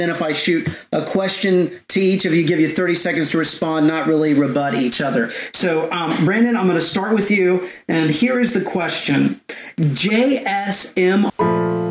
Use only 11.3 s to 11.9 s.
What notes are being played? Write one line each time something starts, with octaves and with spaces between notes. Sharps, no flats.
A#2 F3 A3 B5